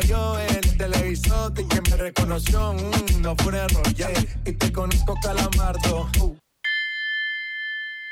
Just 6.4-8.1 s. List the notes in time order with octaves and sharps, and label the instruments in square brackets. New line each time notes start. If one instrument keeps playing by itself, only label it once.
[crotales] A6 C7 G7